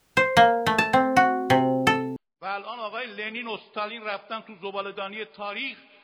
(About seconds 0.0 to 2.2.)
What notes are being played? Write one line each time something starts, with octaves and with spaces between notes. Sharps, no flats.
C5
A#3
A3
A5
C4
F#4
C3
A4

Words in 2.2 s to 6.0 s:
و الان آقای لنین و استالین رفتن تو زبالدانی تاریخ